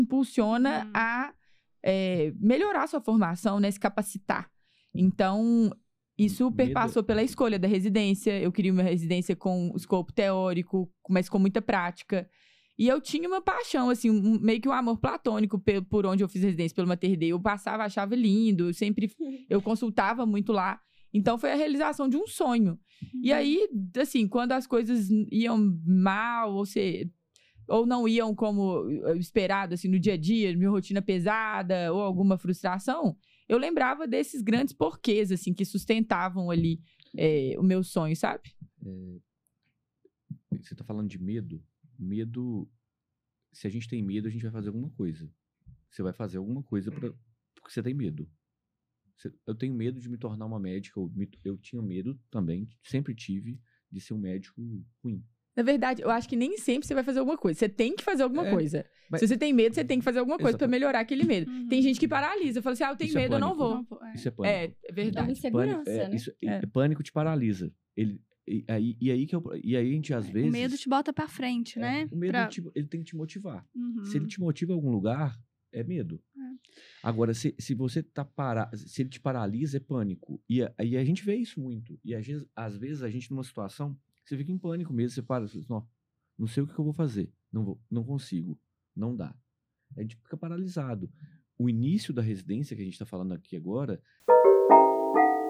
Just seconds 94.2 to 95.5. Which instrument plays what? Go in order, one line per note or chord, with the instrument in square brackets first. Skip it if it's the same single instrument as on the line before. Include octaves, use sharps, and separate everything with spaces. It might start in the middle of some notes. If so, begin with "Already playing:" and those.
[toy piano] A4 B4 D#5 A#5
G4 A#4 C#5
C#4 E4 A4 E5 G5 A#5
D#4 A4 F5 F#5